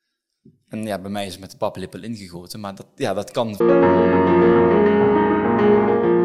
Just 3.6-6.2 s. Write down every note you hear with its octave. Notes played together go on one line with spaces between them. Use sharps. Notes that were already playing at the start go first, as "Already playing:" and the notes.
Already playing: F3 A#3
C#4
F#2
A#3
F#2
F3
A#3
F#2
G#3
G#3
C2
D#4
D#4
A#2
G#3
G#3
A#3
F3